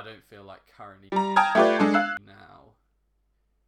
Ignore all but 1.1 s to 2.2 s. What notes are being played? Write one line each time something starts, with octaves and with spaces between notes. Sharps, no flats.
G3 A#5
G5 A5 A#5 D#6 F6 G#6
A3 F4 G4 B4 D5
G#3 D4 A4
F5 E6 F#6 C7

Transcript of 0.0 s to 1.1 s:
don't feel like currently